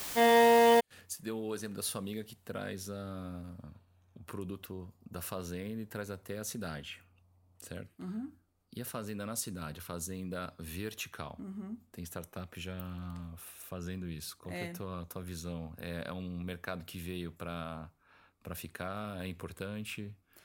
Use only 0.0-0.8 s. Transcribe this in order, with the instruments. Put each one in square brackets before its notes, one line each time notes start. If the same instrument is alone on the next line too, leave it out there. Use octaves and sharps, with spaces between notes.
[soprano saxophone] A#3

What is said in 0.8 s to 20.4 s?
Você deu o exemplo da sua amiga que traz a, o produto da fazenda e traz até a cidade, certo? Uhum. E a fazenda na cidade, a fazenda vertical? Uhum. Tem startup já fazendo isso. Qual é, é a tua, tua visão? É, é um mercado que veio para ficar? É importante?